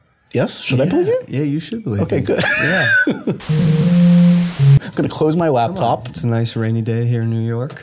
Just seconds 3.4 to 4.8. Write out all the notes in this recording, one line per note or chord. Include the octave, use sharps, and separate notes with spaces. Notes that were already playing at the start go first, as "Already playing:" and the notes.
D#3
F3
D#3
F3
C#3